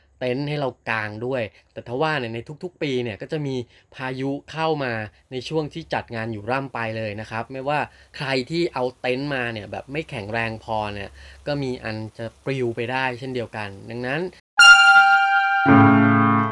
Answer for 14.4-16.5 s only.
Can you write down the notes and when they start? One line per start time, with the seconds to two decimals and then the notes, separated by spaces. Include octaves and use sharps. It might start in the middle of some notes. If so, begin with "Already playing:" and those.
14.59 G5 F6
15.65 A2 C#3